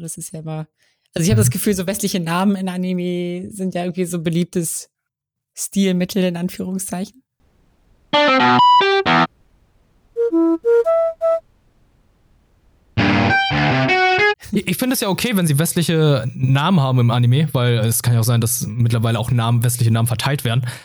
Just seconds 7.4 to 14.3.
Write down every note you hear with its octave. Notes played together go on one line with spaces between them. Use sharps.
D4
C4
B2
B5
G4
E2
A#4
E4
A#4
E5
E5
G2 A#2
G5
D2
C3
F#4
G#4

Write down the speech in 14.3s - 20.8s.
Ich finde es ja okay, wenn sie westliche Namen haben im Anime, weil es kann ja auch sein, dass mittlerweile auch Namen, westliche Namen verteilt werden.